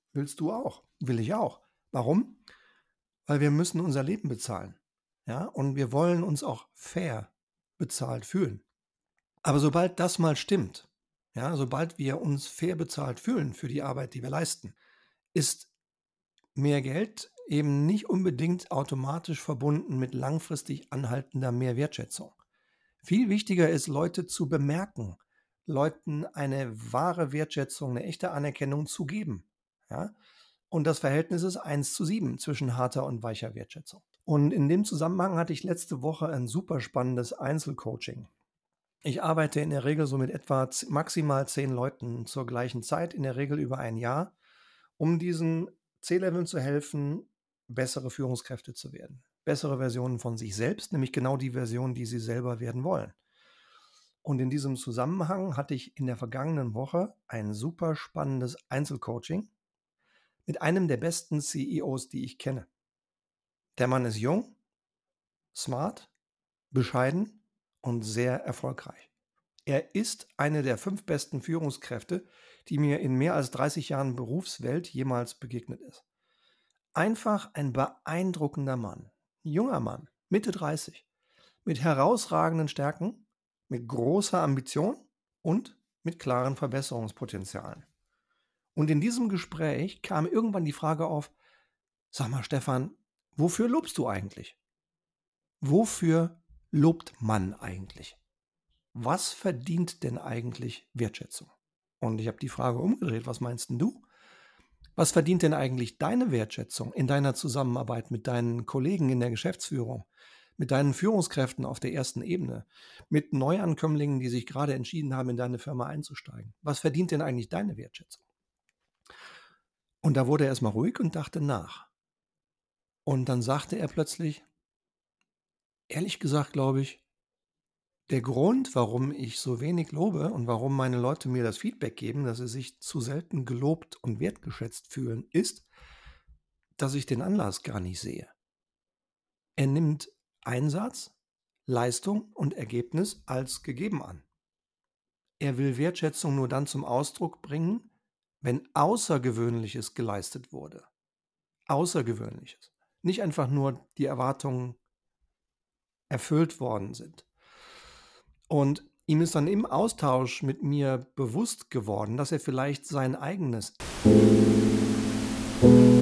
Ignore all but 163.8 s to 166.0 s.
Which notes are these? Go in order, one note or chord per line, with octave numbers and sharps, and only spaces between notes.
A2 G#3 C4 F4 A4
B2 G#3 B3